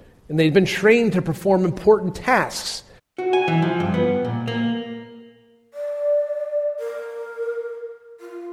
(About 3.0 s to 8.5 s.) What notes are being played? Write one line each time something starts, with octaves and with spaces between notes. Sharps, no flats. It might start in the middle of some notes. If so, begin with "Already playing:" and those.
F#4
G#5
E3
F3
G2
B3
A#2
A#3
D5
A#4
F4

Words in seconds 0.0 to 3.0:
and they had been trained to perform important tasks